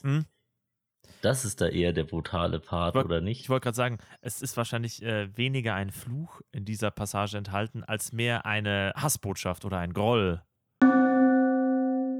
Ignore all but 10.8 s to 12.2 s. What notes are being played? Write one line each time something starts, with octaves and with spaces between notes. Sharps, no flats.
C4